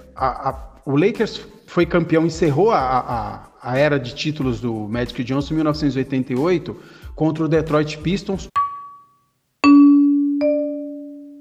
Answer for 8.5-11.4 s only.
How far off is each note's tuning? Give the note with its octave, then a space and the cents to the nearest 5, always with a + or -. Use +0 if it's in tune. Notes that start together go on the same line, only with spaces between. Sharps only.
C#6 +45
D4 -45
D5 +20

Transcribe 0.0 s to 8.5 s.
a, a, o Lakers foi campeão, encerrou a, a, a era de títulos do Magic Johnson em 1988 contra o Detroit Pistons.